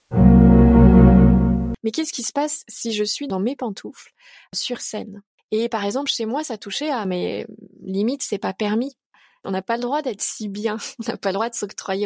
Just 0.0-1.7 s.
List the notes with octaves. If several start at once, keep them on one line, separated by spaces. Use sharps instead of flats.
C2 F#3 A#3